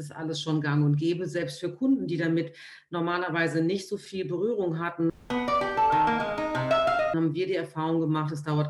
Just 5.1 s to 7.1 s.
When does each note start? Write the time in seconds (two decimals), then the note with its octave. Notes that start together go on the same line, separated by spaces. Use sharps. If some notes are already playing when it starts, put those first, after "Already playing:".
5.30 B3
5.48 D5
5.61 G4
5.77 A4
5.92 D#3
6.07 A#3
6.20 G#3
6.38 D#4
6.55 C3
6.71 E5
6.87 F5
6.99 D#5